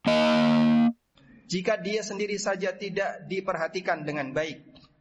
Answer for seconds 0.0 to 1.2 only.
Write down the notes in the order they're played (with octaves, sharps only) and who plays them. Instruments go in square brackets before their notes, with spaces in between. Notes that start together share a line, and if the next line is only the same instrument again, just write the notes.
[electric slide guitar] A#3 D#5